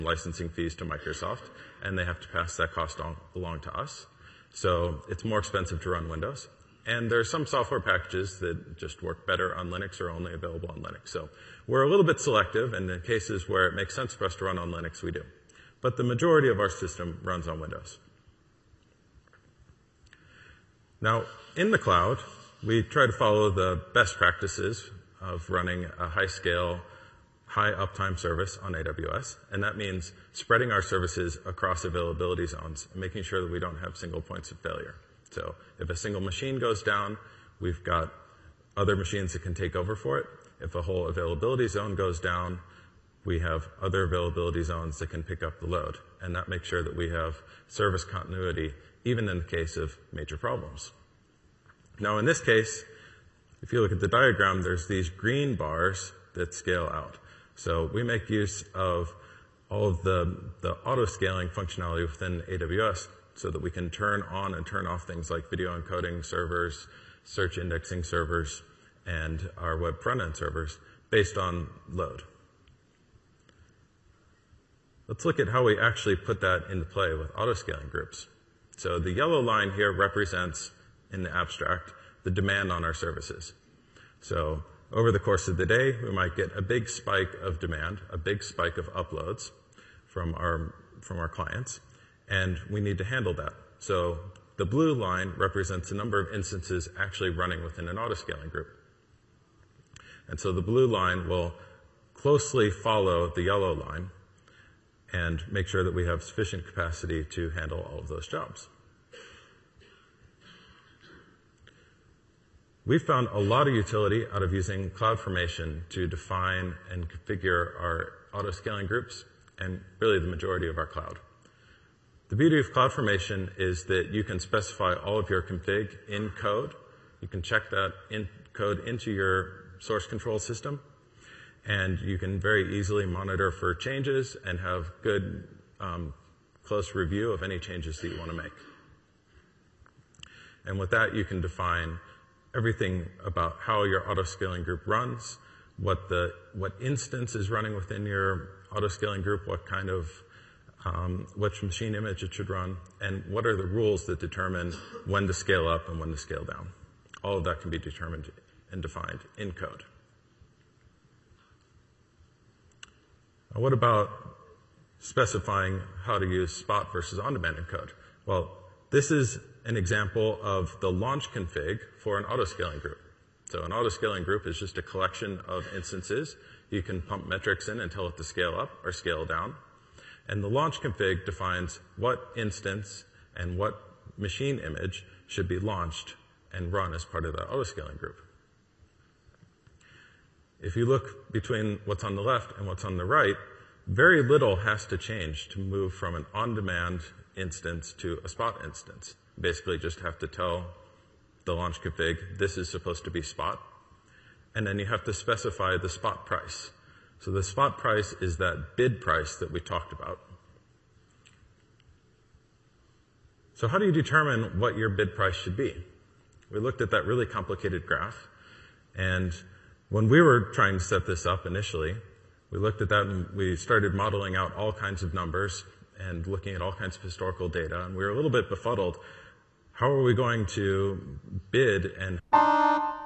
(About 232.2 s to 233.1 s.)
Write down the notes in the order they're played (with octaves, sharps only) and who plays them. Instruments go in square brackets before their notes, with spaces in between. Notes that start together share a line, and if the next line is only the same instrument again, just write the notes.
[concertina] D4 D#4 [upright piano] A5 C6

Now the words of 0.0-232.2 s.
licensing fees to Microsoft, and they have to pass that cost on, along to us. So it's more expensive to run Windows. And there are some software packages that just work better on Linux or only available on Linux. So we're a little bit selective, and in cases where it makes sense for us to run on Linux, we do but the majority of our system runs on Windows. Now, in the cloud, we try to follow the best practices of running a high scale, high uptime service on AWS, and that means spreading our services across availability zones making sure that we don't have single points of failure. So if a single machine goes down, we've got other machines that can take over for it. If a whole availability zone goes down, we have other availability zones that can pick up the load, and that makes sure that we have service continuity even in the case of major problems. Now in this case, if you look at the diagram, there's these green bars that scale out. So we make use of all of the, the auto scaling functionality within AWS so that we can turn on and turn off things like video encoding servers, search indexing servers, and our web front end servers based on load. Let's look at how we actually put that into play with autoscaling groups. So the yellow line here represents, in the abstract, the demand on our services. So over the course of the day, we might get a big spike of demand, a big spike of uploads from our, from our clients, and we need to handle that. So the blue line represents the number of instances actually running within an autoscaling group. And so the blue line will closely follow the yellow line and make sure that we have sufficient capacity to handle all of those jobs. We've found a lot of utility out of using CloudFormation to define and configure our auto-scaling groups and really the majority of our cloud. The beauty of CloudFormation is that you can specify all of your config in code. You can check that in code into your source control system and you can very easily monitor for changes and have good um, close review of any changes that you want to make. And with that, you can define everything about how your auto-scaling group runs, what the what instance is running within your auto-scaling group, what kind of um, which machine image it should run, and what are the rules that determine when to scale up and when to scale down. All of that can be determined and defined in code. What about specifying how to use spot versus on-demand encode? Well, this is an example of the launch config for an autoscaling group. So an autoscaling group is just a collection of instances. You can pump metrics in and tell it to scale up or scale down. And the launch config defines what instance and what machine image should be launched and run as part of the autoscaling group. If you look between what's on the left and what's on the right, very little has to change to move from an on-demand instance to a spot instance. Basically just have to tell the launch config this is supposed to be spot, and then you have to specify the spot price. So the spot price is that bid price that we talked about. So how do you determine what your bid price should be? We looked at that really complicated graph, and when we were trying to set this up initially, we looked at that and we started modeling out all kinds of numbers and looking at all kinds of historical data, and we were a little bit befuddled. How are we going to bid and